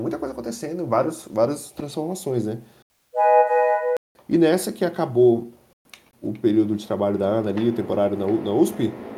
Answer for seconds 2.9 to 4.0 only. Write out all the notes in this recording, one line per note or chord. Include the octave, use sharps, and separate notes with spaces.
B4 D#5 G#5
B4 D#5 G#5
B4